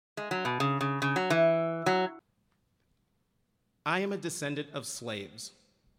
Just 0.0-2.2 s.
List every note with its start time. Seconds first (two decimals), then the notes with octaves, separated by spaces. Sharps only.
0.17 G#3
0.31 F#3
0.45 B2
0.60 C#3
0.81 C#3
1.02 C#3
1.16 F#3
1.30 E3
1.86 F#3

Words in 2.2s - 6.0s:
I am a descendant of slaves